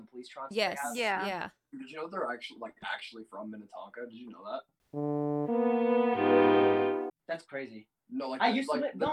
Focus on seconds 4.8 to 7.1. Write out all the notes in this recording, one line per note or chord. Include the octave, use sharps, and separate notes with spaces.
D3
A#3 B3
G#2 D#4 F4 G4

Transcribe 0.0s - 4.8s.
the police trucks. they Yes. Yeah. Yeah. Did you know they're actually like actually from Minnetonka? Did you know that?